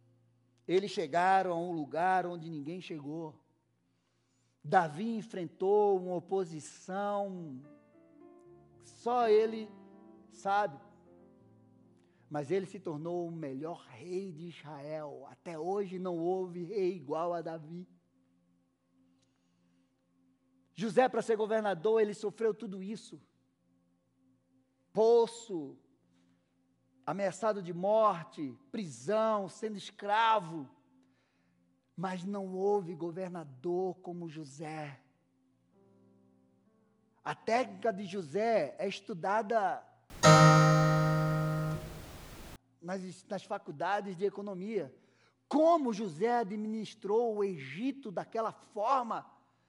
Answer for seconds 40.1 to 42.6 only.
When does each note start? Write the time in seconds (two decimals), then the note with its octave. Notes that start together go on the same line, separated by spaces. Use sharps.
40.23 D#3 C4 A#5